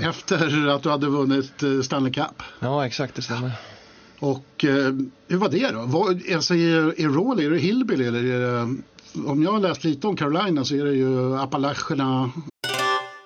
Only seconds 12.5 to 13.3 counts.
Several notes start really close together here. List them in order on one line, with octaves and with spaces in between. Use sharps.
F#5 G4 C5 D4